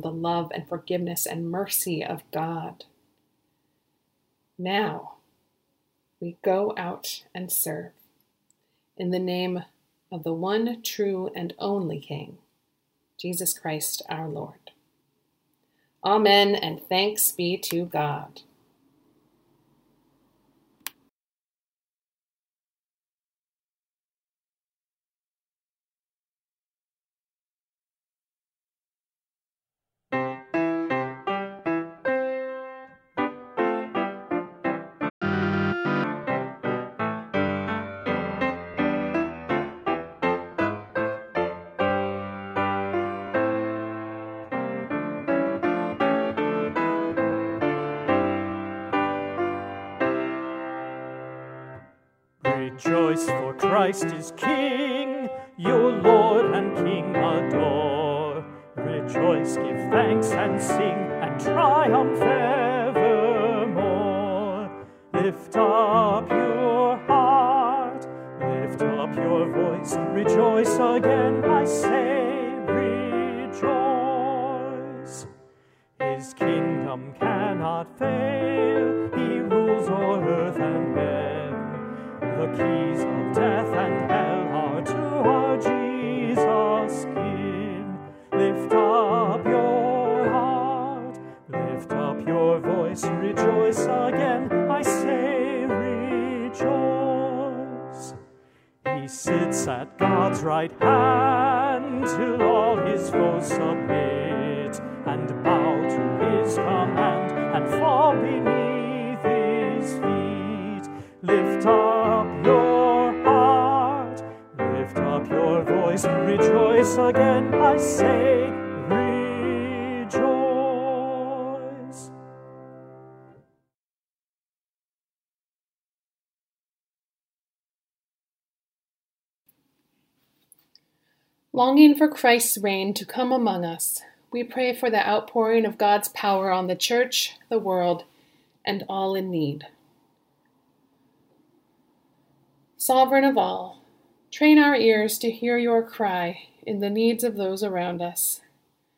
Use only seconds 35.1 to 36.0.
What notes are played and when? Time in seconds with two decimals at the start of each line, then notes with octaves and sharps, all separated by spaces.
35.22 G2 D#3 G3 F4
35.33 F#4
35.42 F4
35.53 F4
35.85 D3 G3 B3 D#4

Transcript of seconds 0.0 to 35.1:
the love and forgiveness and mercy of God, now we go out and serve in the name of the one true and only King, Jesus Christ our Lord. Amen, and thanks be to God.